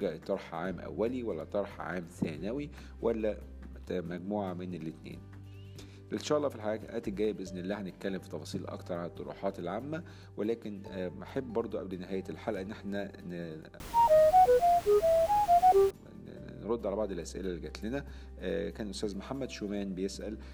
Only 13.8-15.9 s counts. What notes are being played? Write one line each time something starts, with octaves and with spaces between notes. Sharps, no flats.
A#5
D#5
F#5
B4
F5
G#4
E5
G#5
F5
F#5
G4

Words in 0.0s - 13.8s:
طرح عام أولي ولا طرح عام ثانوي ولا مجموعة من الاتنين. إن شاء الله في الحلقات الجاية بإذن الله هنتكلم في تفاصيل أكتر عن الطروحات العامة ولكن أحب برضو قبل نهاية الحلقة إن إحنا